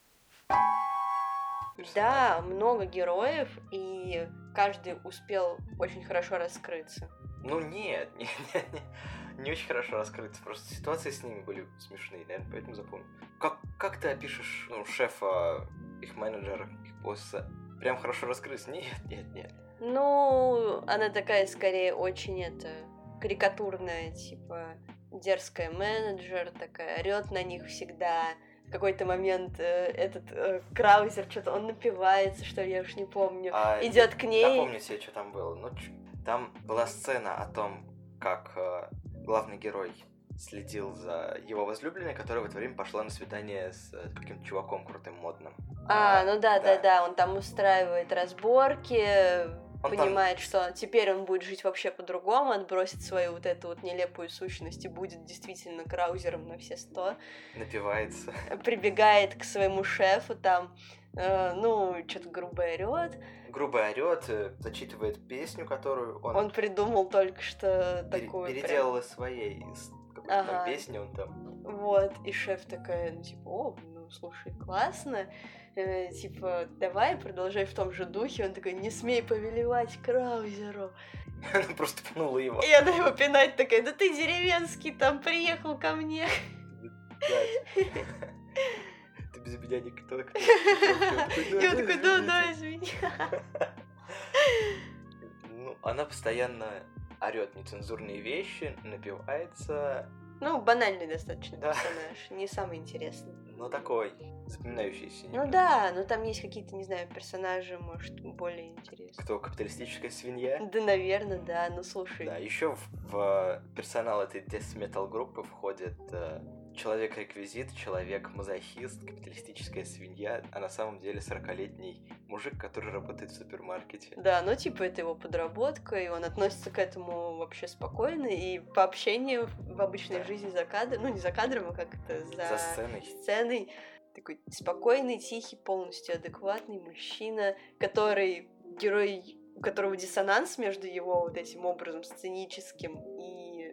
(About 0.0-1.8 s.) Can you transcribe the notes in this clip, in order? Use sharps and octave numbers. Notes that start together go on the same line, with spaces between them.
G5 G#5 B5 C#6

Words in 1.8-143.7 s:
персонажа. Да, много героев, и каждый успел очень хорошо раскрыться. Ну нет, не, не, не, не очень хорошо раскрыты. Просто ситуации с ними были смешные, наверное, поэтому запомнил. Как, как ты опишешь ну, шефа, их менеджера, их босса? Прям хорошо раскрыт? Нет, нет, нет. Ну, она такая, скорее, очень это карикатурная, типа дерзкая менеджер, такая орет на них всегда. В какой-то момент э, этот э, Краузер что-то он напивается, что ли, я уж не помню. А, Идет к ней. Напомню себе, что там было. Ну, ч- там была сцена о том, как э, главный герой следил за его возлюбленной, которая в это время пошла на свидание с э, каким-то чуваком крутым, модным. А, ну да, да, да, он там устраивает разборки, Он там- понимает, что теперь он будет жить вообще по-другому, отбросит свою вот эту вот нелепую сущность и будет действительно краузером на все сто. Напивается. Прибегает к своему шефу там, э, ну, что-то грубо орет. Грубо орет, э, зачитывает песню, которую он, Он придумал только что пере- такую прям- переделал из своей, из какой-то Ага. там песни он там. Вот, и шеф такая, ну, типа, о, слушай, классно, Э, типа, давай, продолжай в том же духе. Он такой, не смей повелевать Краузеру. Она просто пнула его. И она его пинать такая, да ты деревенский, там приехал ко мне. Ты без меня никто. кто- И он такой, да, да, извините». извини. Ну, она постоянно орет нецензурные вещи, напивается, Ну, банальный достаточно Да. персонаж, не самый интересный. Но такой запоминающийся. Ну да, но там есть какие-то, не знаю, персонажи, может, более интересные. Кто капиталистическая свинья? Да, наверное, да, ну слушай. Да, еще в, в персонал этой death metal группы входит э, человек-реквизит, человек-мазохист, капиталистическая свинья, а на самом деле 40-летний мужик, который работает в супермаркете. Да, ну типа это его подработка, и он относится к этому вообще спокойно, и по общению в обычной Да. жизни за кадром, ну не за кадром, а как это, за, За сценой. сценой, такой спокойный, тихий, полностью адекватный мужчина, который герой, у которого диссонанс между его вот этим образом сценическим и